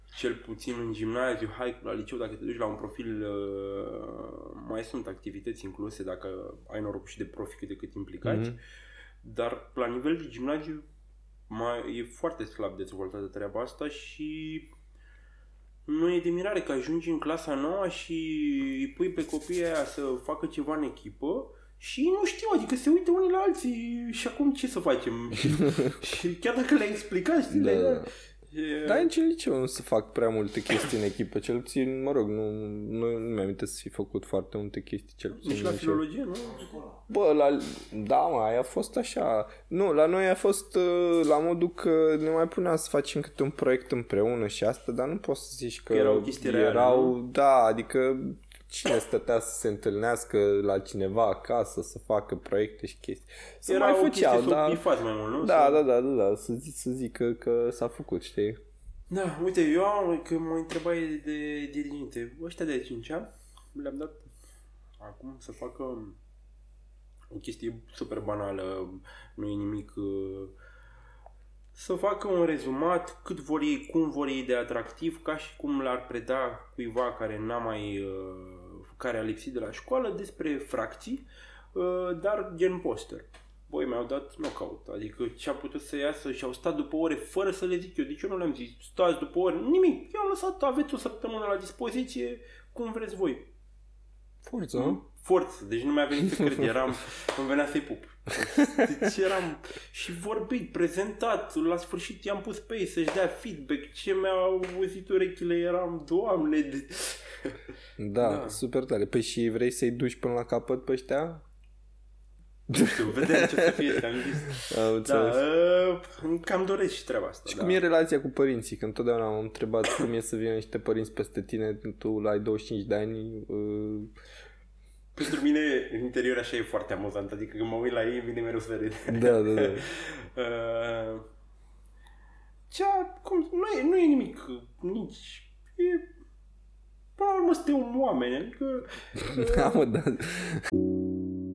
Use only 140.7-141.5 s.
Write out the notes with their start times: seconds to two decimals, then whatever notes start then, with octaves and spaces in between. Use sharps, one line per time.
140.72 F#2 F#3 D#4 F#4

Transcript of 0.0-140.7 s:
cel puțin în gimnaziu, hai la liceu, dacă te duci la un profil, uh, mai sunt activități incluse dacă ai noroc și de profi cât de cât implicați, Mhm. dar la nivel de gimnaziu mai, e foarte slab dezvoltată treaba asta și nu e de mirare că ajungi în clasa nouă și îi pui pe copiii aia să facă ceva în echipă și ei nu știu, adică se uită unii la alții și acum ce să facem? și, și chiar dacă le-ai explicat, știi, Da, le-ai da. dat, e- Dar în ce liceu nu se fac prea multe chestii în echipă, cel puțin, mă rog, nu, nu, nu mi-am să fi făcut foarte multe chestii, cel puțin nici la în liceu. filologie, nu? Bă, la, da, mă, aia a fost așa. Nu, la noi a fost uh, la modul că ne mai puneam să facem câte un proiect împreună și asta, dar nu poți să zici că Că erau chestii reale, erau, da, adică cine stătea să se întâlnească la cineva acasă să facă proiecte și chestii. Se Erau mai făceau, chestii da. să bifați mai mult, nu? Da, Sau- da, da, da, da, să, zic, să zic că, că s-a făcut, știi? Da, uite, eu am, că mă întrebai de diriginte, ăștia de 5 le-am dat acum să facă o chestie super banală, nu e nimic, uh, să facă un rezumat cât vor ei, cum vor ei de atractiv, ca și cum l-ar preda cuiva care n-a mai, uh, care a lipsit de la școală despre fracții, uh, dar gen poster. Băi, mi-au dat knockout, adică ce a putut să iasă și au stat după ore fără să le zic eu. Deci eu nu le-am zis, stați după ore, nimic. Eu am lăsat, aveți o săptămână la dispoziție, cum vreți voi. Forță, nu? Forță, deci nu mi-a venit să cred, eram, îmi venea să-i pup. Deci eram și vorbit, prezentat, la sfârșit i-am pus pe ei să-și dea feedback, ce mi-au auzit urechile, eram, doamne, de... Da, Da. super tare. Păi și vrei să-i duci până la capăt pe ăștia? nu știu, vedem ce să fie, am zis. Am Da, înțeles. uh, cam doresc și treaba asta. Și da. cum e relația cu părinții? Că întotdeauna am întrebat cum e să vină niște părinți peste tine, tu la ai 25 de ani, uh, Pentru mine, în interior așa e foarte amuzant, adică când mă uit la ei, îmi vine mereu să râd. Da, da, da. Uh, cea, cum, nu e, nu e nimic, nici, e, până la urmă suntem oameni, adică, Da, mă, da.